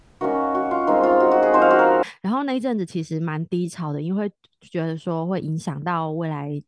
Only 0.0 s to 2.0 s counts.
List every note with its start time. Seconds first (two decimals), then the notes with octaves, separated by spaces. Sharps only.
0.21 D#3 A#3 C#4 F#4
0.55 F#4
0.71 F4
0.87 D#3 G#3 C4 D#4
1.03 F4
1.20 F#4
1.31 F#4
1.43 G#4
1.53 F3 C4 D#4 C5
1.62 F5
1.71 F#4
1.79 A#4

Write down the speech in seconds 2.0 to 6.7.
然后那一阵子其实蛮低潮的，因为觉得说会影响到未来